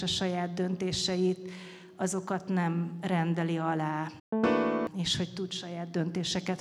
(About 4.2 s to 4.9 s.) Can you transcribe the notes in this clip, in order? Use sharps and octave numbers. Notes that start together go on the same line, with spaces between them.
A3
E3 A3 A#3 D4 F#4 B4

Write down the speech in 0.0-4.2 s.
a saját döntéseit azokat nem rendeli alá,